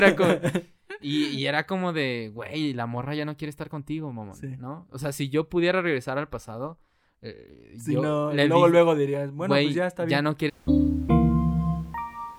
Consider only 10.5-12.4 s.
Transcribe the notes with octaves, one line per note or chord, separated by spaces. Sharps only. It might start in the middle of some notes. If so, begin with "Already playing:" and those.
D#2 C4 D4
C#2 D#3 E3 A#3 F5 C6
A#5 D6